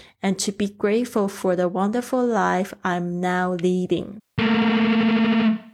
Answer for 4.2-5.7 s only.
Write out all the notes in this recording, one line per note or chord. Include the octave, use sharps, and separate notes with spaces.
A3 A#3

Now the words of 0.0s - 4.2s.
，and to be grateful for the wonderful life I'm now leading。